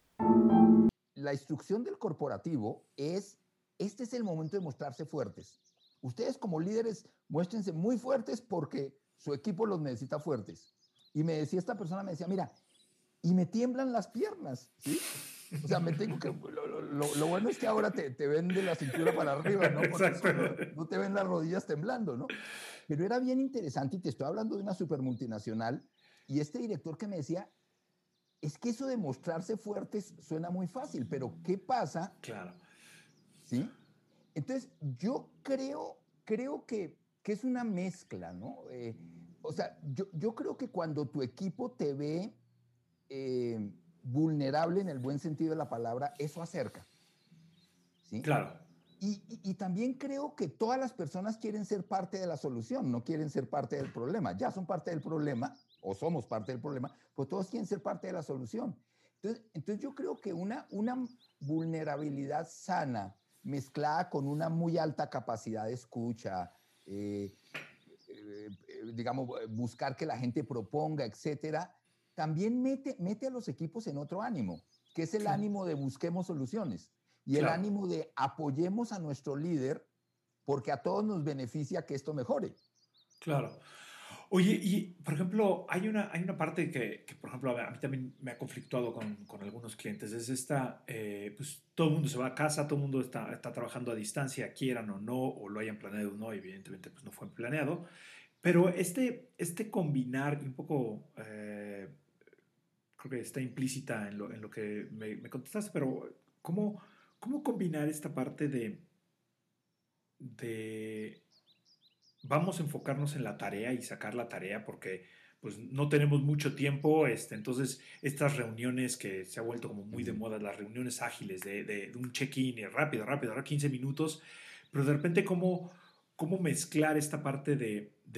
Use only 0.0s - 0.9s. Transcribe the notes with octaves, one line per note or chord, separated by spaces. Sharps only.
A#1 A2 F3 A3 A5
A#1 A2 F3 A3 G5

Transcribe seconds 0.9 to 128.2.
la instrucción del corporativo es, este es el momento de mostrarse fuertes. Ustedes como líderes muéstrense muy fuertes porque su equipo los necesita fuertes. Y me decía esta persona, me decía, mira, y me tiemblan las piernas, ¿sí? O sea, me tengo que. Lo, bueno es que ahora te, te, ven de la cintura para arriba, ¿no? Porque no, te ven las rodillas temblando, ¿no? Pero era bien interesante y te estoy hablando de una super multinacional y este director que me decía, es que eso de mostrarse fuertes suena muy fácil, pero ¿qué pasa? Claro. ¿Sí? Entonces, yo creo, creo que, que es una mezcla, ¿no? Eh, o sea, yo, yo creo que cuando tu equipo te ve eh, vulnerable en el buen sentido de la palabra, eso acerca. ¿sí? Claro. Y, también creo que todas las personas quieren ser parte de la solución, no quieren ser parte del problema. Ya son parte del problema, o somos parte del problema, pues todos quieren ser parte de la solución. Entonces, entonces yo creo que una, una vulnerabilidad sana mezclada con una muy alta capacidad de escucha, eh, digamos, buscar que la gente proponga, etcétera, también mete, mete a los equipos en otro ánimo, que es el ánimo de busquemos soluciones y el ánimo de apoyemos a nuestro líder porque a todos nos beneficia que esto mejore. Claro. Oye, y por ejemplo, hay una, hay una parte que, por ejemplo, a mí también me ha conflictuado con, con algunos clientes. Es esta, eh, pues todo el mundo se va a casa, todo el mundo está, está, trabajando a distancia, quieran o no, o lo hayan planeado o no, evidentemente pues no fue planeado. Pero este, este combinar un poco... Eh, creo que está implícita en lo, en lo que me, me, contestaste, pero ¿cómo, ¿cómo combinar esta parte de, de vamos a enfocarnos en la tarea y sacar la tarea porque pues no tenemos mucho tiempo, este, entonces estas reuniones que se ha vuelto como muy de moda, las reuniones ágiles de, de, de un check-in rápido, rápido, ahora 15 minutos, pero de repente cómo cómo mezclar esta parte de,